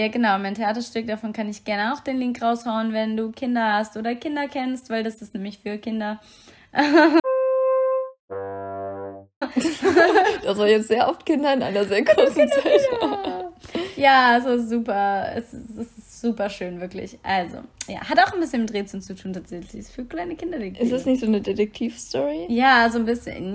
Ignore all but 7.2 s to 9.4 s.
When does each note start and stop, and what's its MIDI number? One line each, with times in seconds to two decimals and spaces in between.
7.24 8.05 72
8.31 9.16 43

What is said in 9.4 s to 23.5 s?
Das war jetzt sehr oft Kinder in einer sehr kurzen Zeit. Ja, es ist super. Es es ist super schön, wirklich. Also, ja, hat auch ein bisschen mit Rätseln zu tun, tatsächlich. Ist für kleine Kinder. die Ist das nicht so eine Detektivstory? Ja, so ein bisschen.